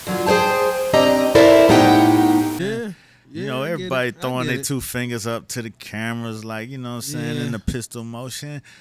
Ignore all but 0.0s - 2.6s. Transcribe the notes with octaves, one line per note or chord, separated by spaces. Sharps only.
D3 F#3 F4
G#4 C5 C#5 G5 A5
C4 D4 G4 D#5 A#5
E4 A4 A#4 C5 D5 E5
A2 B3 D#4 G4 F#5 G5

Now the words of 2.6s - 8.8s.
Yeah. You know, everybody throwing their it. two fingers up to the cameras, like you know what I'm saying, Yeah. in the pistol motion.